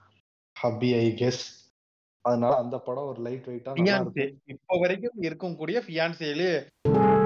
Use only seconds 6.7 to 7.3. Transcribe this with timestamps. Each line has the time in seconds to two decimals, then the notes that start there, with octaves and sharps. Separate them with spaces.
6.85 C3 D#3 G3 A4
6.94 G#4
7.03 A4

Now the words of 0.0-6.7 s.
hubby I guess அதனால அந்த படம் ஒரு லைட் வெயிட்டா இப்ப வரைக்கும் இருக்கும் கூடிய ஃபியான்சேலே